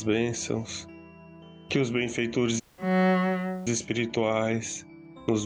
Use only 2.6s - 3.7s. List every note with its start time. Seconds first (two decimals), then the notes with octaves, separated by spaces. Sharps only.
2.82 F#3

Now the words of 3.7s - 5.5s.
espirituais nos